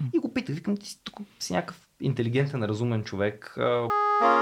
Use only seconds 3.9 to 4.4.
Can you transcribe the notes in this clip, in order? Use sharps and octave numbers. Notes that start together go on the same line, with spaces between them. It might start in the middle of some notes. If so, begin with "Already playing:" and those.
Already playing: G#4
A#3 C#4 F4